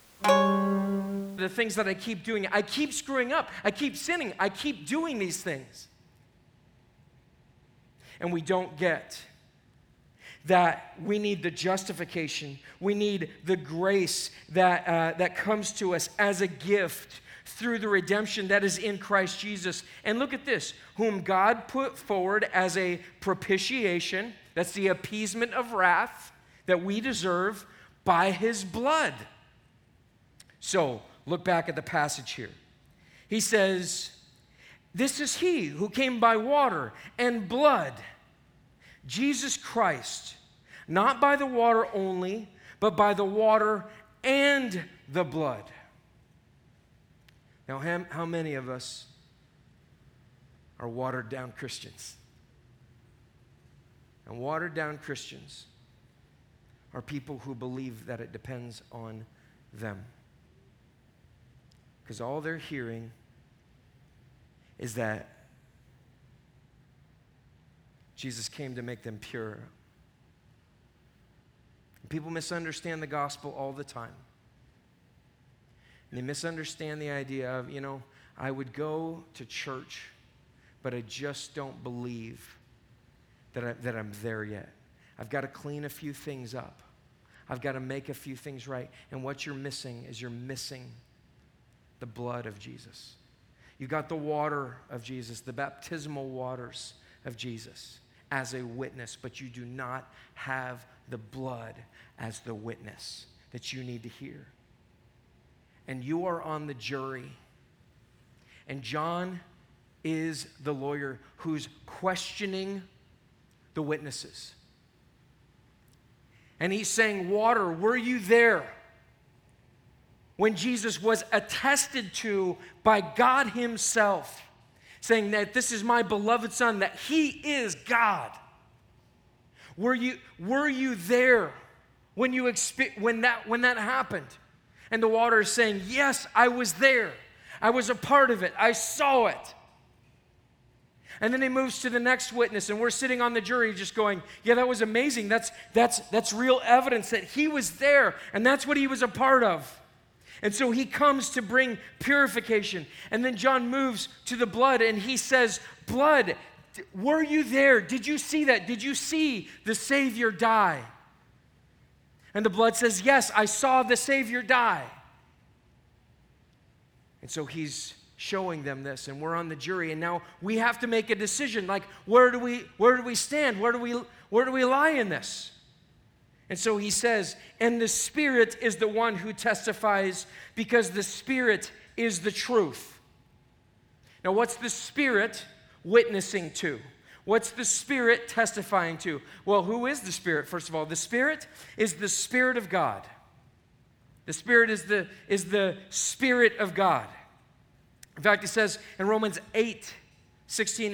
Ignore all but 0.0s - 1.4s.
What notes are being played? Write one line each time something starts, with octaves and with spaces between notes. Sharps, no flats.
G3 G#3 C#5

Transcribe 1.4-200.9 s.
the things that I keep doing. I keep screwing up, I keep sinning, I keep doing these things. And we don't get that we need the justification, we need the grace that, uh, that comes to us as a gift through the redemption that is in Christ Jesus. And look at this whom God put forward as a propitiation, that's the appeasement of wrath that we deserve by his blood. So look back at the passage here. He says, This is he who came by water and blood Jesus Christ, not by the water only, but by the water and the blood. Now, how, many of us are watered down Christians? And watered down Christians are people who believe that it depends on them. Because all they're hearing is that Jesus came to make them pure. People misunderstand the gospel all the time. And they misunderstand the idea of, you know, I would go to church, but I just don't believe that, I, that I'm there yet. I've got to clean a few things up. I've got to make a few things right. And what you're missing is you're missing the blood of Jesus. You've got the water of Jesus, the baptismal waters of Jesus as a witness, but you do not have the blood as the witness that you need to hear. And you are on the jury. And John is the lawyer who's questioning the witnesses. And he's saying, Water, were you there? When Jesus was attested to by God Himself, saying that this is my beloved Son, that He is God. Were you, were you there when, you expe- when, that, when that happened? And the water is saying, Yes, I was there. I was a part of it. I saw it. And then he moves to the next witness, and we're sitting on the jury just going, Yeah, that was amazing. That's, that's, that's real evidence that he was there, and that's what he was a part of. And so he comes to bring purification. And then John moves to the blood, and he says, Blood, were you there? Did you see that? Did you see the Savior die? And the blood says, Yes, I saw the Savior die. And so he's showing them this and we're on the jury and now we have to make a decision like where do we where do we stand where do we where do we lie in this and so he says and the spirit is the one who testifies because the spirit is the truth. Now what's the spirit witnessing to? What's the spirit testifying to? Well who is the spirit first of all? The spirit is the spirit of god. The spirit is the is the spirit of god. In fact, it says in Romans 8 16